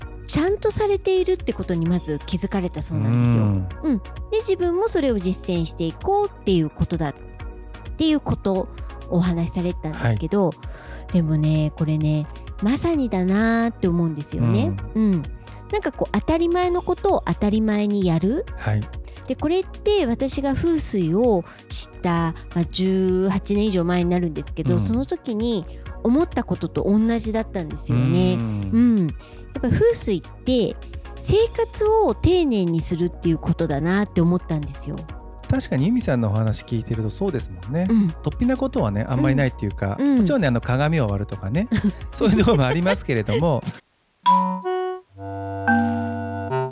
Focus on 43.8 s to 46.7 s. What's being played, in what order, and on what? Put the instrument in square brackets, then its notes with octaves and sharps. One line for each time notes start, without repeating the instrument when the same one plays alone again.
[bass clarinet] F#3 [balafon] B5
[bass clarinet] F#4
G2
[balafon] A#3
[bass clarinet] C3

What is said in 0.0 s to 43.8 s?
ちゃんとされているってことにまず気づかれたそうなんですよ。で自分もそれを実践していこうっていうことだっていうことをお話しされてたんですけど、でもねこれねまさにだなーって思うんですよね。うん。なんかこう当たり前のことを当たり前にやる。はい。でこれって私が風水を知った、まあ、18年以上前になるんですけど、うん。その時に思ったことと同じだったんですよね。ううん。ん、やっぱ風水って生活を丁寧にするっていうことだなって思ったんですよ。確かに由美さんのお話聞いてるとそうですもんね。うん、突飛なことはねあんまりないっていうか、うんもちろんねあの鏡を割るとかねそういうところもありますけれども